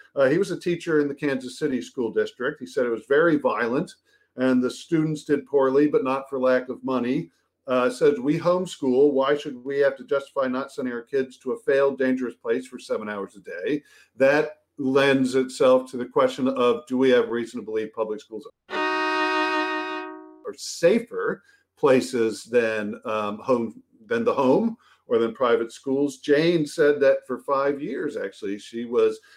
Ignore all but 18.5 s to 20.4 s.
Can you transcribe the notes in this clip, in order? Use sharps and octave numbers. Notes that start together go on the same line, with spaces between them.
D#4 F#4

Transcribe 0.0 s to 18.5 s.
uh, he was a teacher in the Kansas City School District. He said it was very violent. and the students did poorly, but not for lack of money. Uh, says we homeschool. Why should we have to justify not sending our kids to a failed, dangerous place for seven hours a day? That lends itself to the question of do we have reason to believe public schools